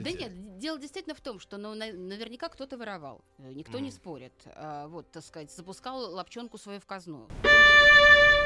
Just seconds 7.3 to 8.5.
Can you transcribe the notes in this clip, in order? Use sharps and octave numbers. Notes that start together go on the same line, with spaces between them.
D5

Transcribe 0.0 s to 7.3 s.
Да нет, дело действительно в том, что ну, на- наверняка кто-то воровал. Никто не спорит. А, вот, так сказать, запускал лапчонку свою в казну.